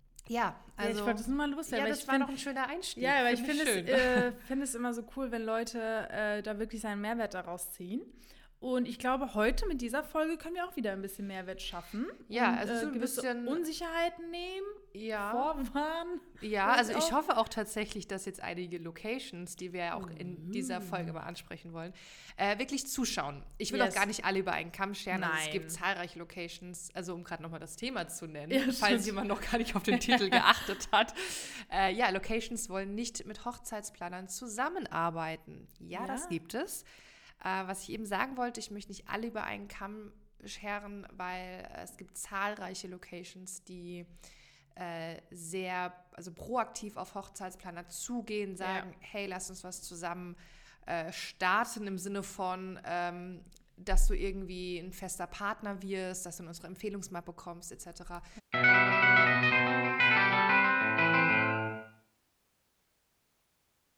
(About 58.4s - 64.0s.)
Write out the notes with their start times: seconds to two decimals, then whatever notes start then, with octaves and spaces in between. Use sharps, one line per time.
58.54 B2 E5
58.64 F#5
58.69 G3
58.74 E5
58.87 G3
58.92 E5
59.02 B2 F#5
59.16 B2 E5
59.27 D#5
59.35 B2
59.43 D#5
59.52 B2 C5
59.67 C4
59.84 C4
59.99 B2 B4
60.11 A4
60.16 G3 G4
60.32 G3 A4
60.49 C4 B4
60.64 C4
60.81 A2
60.98 E3 B4
61.14 C4
61.30 A2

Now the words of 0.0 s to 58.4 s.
ja, ja, also ich wollte es nur mal loswerden. ja, das war find- noch ein schöner Einstieg. Ja, aber ich Finde es, äh, finde es immer so cool, wenn Leute äh, da wirklich seinen Mehrwert daraus ziehen. Und ich glaube, heute mit dieser Folge können wir auch wieder ein bisschen Mehrwert schaffen. Ja, und, also so ein gewisse bisschen- Unsicherheiten nehmen, ja. vorwarnen. Ja, also ich auch. hoffe auch tatsächlich, dass jetzt einige Locations, die wir ja auch in dieser Folge mal ansprechen wollen, äh, wirklich zuschauen. Ich will Yes. auch gar nicht alle über einen Kamm scheren. Also es gibt zahlreiche Locations, also um gerade nochmal das Thema zu nennen, Ja, falls jemand noch gar nicht auf den Titel geachtet hat. Äh, ja, Locations wollen nicht mit Hochzeitsplanern zusammenarbeiten. Ja, Ja. das gibt es. Äh, was ich eben sagen wollte, ich möchte nicht alle über einen Kamm scheren, weil es gibt zahlreiche Locations, die äh, sehr, also proaktiv auf Hochzeitsplaner zugehen, sagen, hey, lass uns was zusammen äh, starten im Sinne von, ähm, dass du irgendwie ein fester Partner wirst, dass du unsere Empfehlungsmappe bekommst, etc.